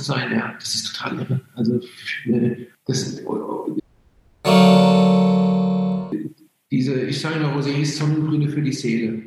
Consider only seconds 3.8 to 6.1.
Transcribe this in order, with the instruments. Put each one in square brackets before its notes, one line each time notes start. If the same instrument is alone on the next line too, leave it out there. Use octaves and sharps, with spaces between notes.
[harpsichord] D3 F#3 A3 A#3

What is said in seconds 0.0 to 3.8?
sein. Ja, das ist total irre. Also, das,